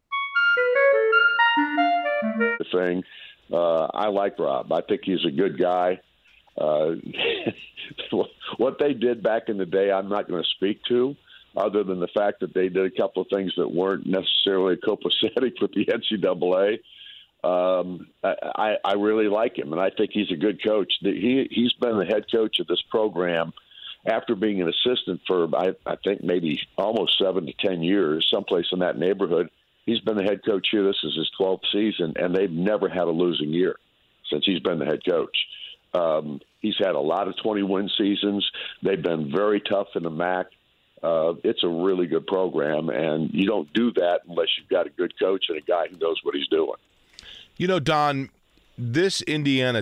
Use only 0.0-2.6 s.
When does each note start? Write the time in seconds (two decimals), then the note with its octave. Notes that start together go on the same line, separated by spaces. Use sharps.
0.12 C#6
0.36 F6
0.57 B4
0.75 C#5
0.93 A4
1.12 F6
1.39 A#5
1.57 D4
1.77 F5
2.05 D5
2.22 A3
2.40 A#4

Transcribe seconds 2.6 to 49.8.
of thing. Uh, I like Rob. I think he's a good guy. Uh, what they did back in the day, I'm not going to speak to, other than the fact that they did a couple of things that weren't necessarily copacetic with the NCAA. Um, I, I really like him, and I think he's a good coach. He he's been the head coach of this program after being an assistant for I, I think maybe almost seven to ten years, someplace in that neighborhood. He's been the head coach here. This is his twelfth season, and they've never had a losing year since he's been the head coach. Um, he's had a lot of twenty win seasons. They've been very tough in the MAC. Uh, it's a really good program, and you don't do that unless you've got a good coach and a guy who knows what he's doing. You know, Don, this Indiana